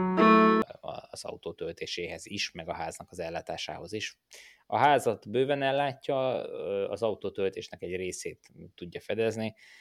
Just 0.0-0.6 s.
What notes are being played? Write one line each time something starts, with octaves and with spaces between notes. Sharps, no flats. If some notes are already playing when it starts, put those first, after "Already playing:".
Already playing: F#3
A3 E4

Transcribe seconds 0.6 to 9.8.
az autó töltéséhez is, meg a háznak az ellátásához is. A házat bőven ellátja, az autótöltésnek egy részét tudja fedezni,